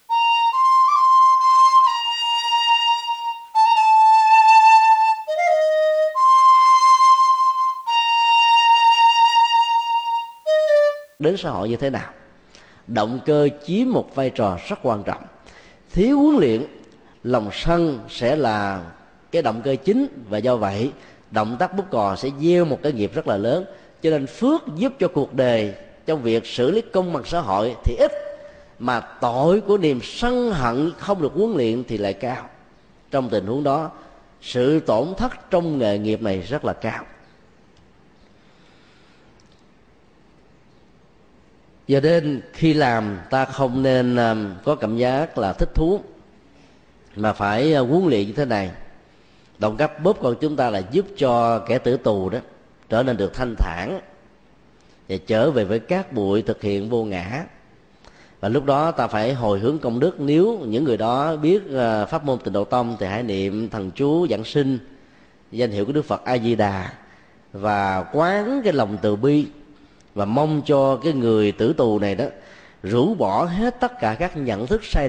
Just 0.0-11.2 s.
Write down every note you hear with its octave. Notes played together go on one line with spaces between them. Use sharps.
A#5
C6
D6
C6
C6
C6
A#5
A5
A#5
A5
D#5
F5
D#5
C6
A#5
D#5
D5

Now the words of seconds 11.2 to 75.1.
đến xã hội như thế nào. Động cơ chiếm một vai trò rất quan trọng thiếu huấn luyện, lòng sân sẽ là cái động cơ chính và do vậy, động tác bút cò sẽ gieo một cái nghiệp rất là lớn. Cho nên phước giúp cho cuộc đời trong việc xử lý công bằng xã hội thì ít, mà tội của niềm sân hận không được huấn luyện thì lại cao. Trong tình huống đó, sự tổn thất trong nghề nghiệp này rất là cao. Do nên khi làm ta không nên um, có cảm giác là thích thú mà phải uh, huấn luyện như thế này. Động cấp bóp con chúng ta là giúp cho kẻ tử tù đó trở nên được thanh thản và trở về với các bụi thực hiện vô ngã. Và lúc đó ta phải hồi hướng công đức. Nếu những người đó biết uh, pháp môn tịnh độ tông thì hãy niệm thần chú giảng sinh danh hiệu của đức phật a di đà và quán cái lòng từ bi và mong cho cái người tử tù này đó rũ bỏ hết tất cả các nhận thức sai